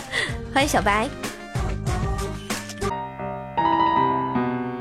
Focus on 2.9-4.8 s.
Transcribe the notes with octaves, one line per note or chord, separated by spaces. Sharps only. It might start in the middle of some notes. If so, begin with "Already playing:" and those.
Already playing: C2 A#5
C2
E3 A#5
B5
A#5
B5
A#5
C3 B5
B2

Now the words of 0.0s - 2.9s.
欢迎小白，